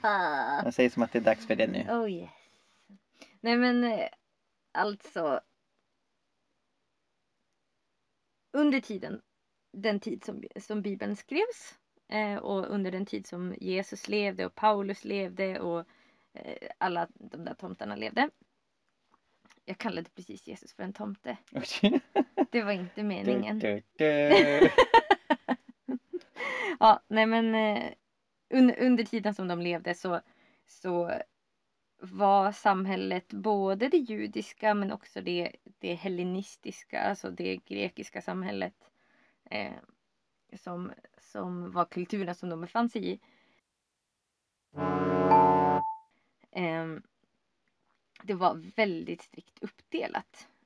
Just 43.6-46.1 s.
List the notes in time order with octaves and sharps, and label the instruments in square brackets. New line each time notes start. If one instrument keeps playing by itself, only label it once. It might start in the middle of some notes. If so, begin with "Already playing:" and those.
[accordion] F#2 D3
[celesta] A5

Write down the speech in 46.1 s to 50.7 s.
Eh, det var väldigt strikt uppdelat.